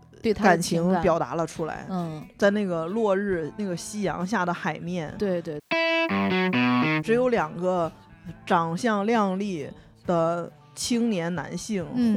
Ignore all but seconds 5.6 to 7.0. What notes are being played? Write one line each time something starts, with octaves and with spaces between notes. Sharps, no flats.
E4
G2
F#3
B2
D#3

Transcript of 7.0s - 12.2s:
只有两个长相靓丽的青年男性嗯。